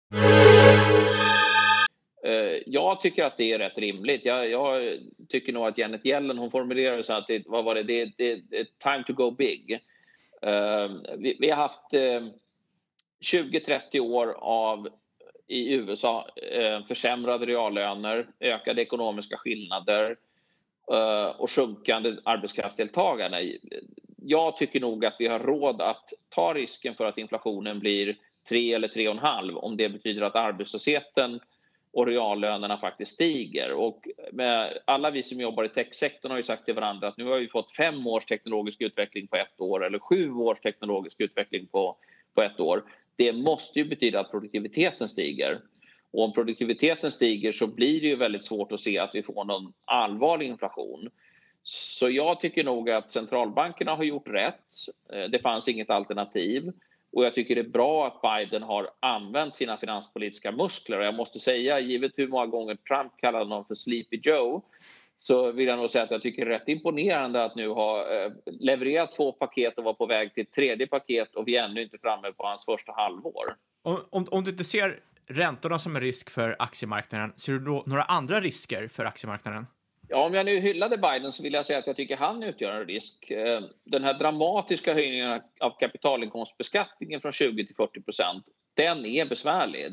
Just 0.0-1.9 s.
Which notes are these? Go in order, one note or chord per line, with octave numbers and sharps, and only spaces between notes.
G#2 G#4 A4 B4 C#5 G6
A5 D#6 G6 G#6